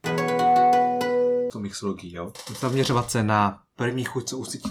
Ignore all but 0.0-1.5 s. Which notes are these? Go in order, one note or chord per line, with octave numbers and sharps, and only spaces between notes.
E2 B2 F#3 B4
C#5
B4
F#4
F#4
B4
B4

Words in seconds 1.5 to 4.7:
tou mixologií, jo. Zaměřovat se na první chuť, co usítí